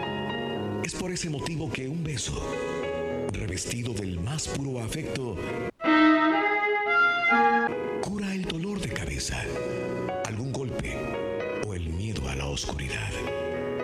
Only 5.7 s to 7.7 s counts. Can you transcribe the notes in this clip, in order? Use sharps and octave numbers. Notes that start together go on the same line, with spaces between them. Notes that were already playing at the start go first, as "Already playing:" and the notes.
D#4 E5
G#4
F5
A#3 G#5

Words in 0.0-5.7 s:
Es por ese motivo que un beso, revestido del más puro afecto,